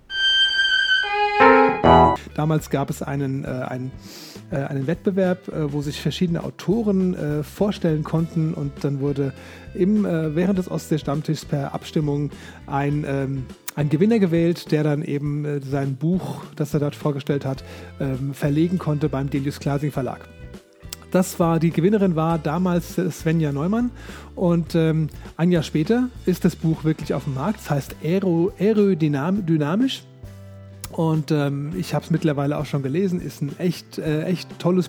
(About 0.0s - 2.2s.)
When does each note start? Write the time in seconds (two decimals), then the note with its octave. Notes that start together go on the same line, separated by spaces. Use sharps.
0.13 G6
1.06 G#4
1.40 C4 A4 A#4
1.84 E2 B2 B5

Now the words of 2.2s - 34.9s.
Damals gab es einen, äh, einen, äh, einen Wettbewerb, äh, wo sich verschiedene Autoren äh, vorstellen konnten und dann wurde im, während des Ostsee-Stammtischs per Abstimmung ein ähm, ein Gewinner gewählt, der dann eben äh, sein Buch, das er dort vorgestellt hat, ähm, verlegen konnte beim Delius Glasing Verlag. Das war die Gewinnerin war damals Svenja Neumann und ähm, ein Jahr später ist das Buch wirklich auf dem Markt. Das heißt Aero, Aerodynamisch. Und ähm, ich habe es mittlerweile auch schon gelesen, ist ein echt, äh, echt tolles